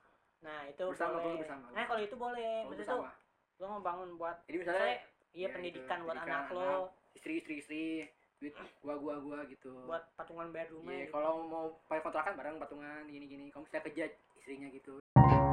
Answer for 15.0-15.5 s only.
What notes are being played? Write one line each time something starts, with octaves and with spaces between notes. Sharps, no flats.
C#2 A#5
C6
C#3 A#5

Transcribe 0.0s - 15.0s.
nah itu Bersama, boleh. bersama. nah kalau itu boleh. Kalau maksudnya tuh lo mau bangun buat Jadi misalnya misalnya iya ya pendidikan buat pendidikan anak lo. istri istri istri duit gua gua gua gitu. buat patungan bayar rumah Iya, gitu. kalau mau pakai kontrakan bareng patungan gini gini. Kamu bisa kerja istrinya gitu.